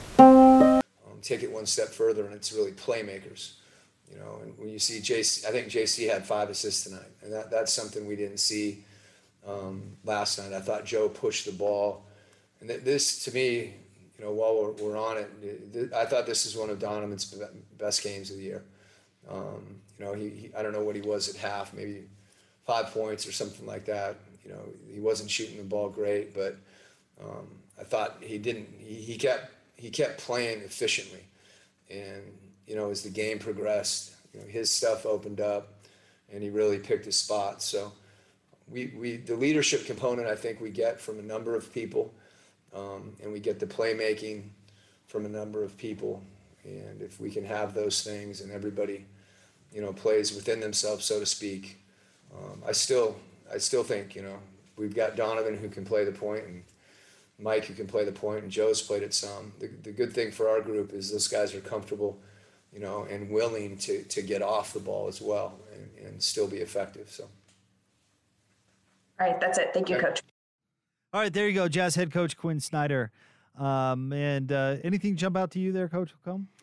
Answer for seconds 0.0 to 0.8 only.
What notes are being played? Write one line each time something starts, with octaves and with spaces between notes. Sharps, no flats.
C4
D#5